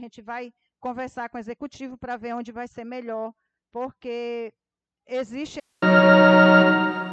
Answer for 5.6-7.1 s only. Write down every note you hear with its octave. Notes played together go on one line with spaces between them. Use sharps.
F#3 D#4 C#5 A#5 F6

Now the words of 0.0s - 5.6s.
A gente vai conversar com o executivo para ver onde vai ser melhor, porque existe